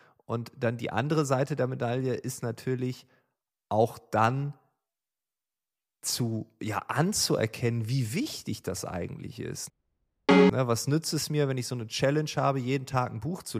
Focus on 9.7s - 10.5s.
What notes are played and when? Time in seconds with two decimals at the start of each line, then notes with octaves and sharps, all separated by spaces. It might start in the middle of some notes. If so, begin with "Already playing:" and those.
10.29 F#3 C#4 G#4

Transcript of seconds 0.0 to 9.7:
Und dann die andere Seite der Medaille ist natürlich auch dann zu, ja, anzuerkennen, wie wichtig das eigentlich ist.